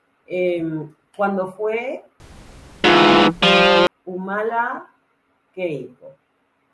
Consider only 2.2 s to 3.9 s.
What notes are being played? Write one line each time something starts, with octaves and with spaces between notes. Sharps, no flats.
G#2 E3 F4
F3 G3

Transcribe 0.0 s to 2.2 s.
em, cuando fue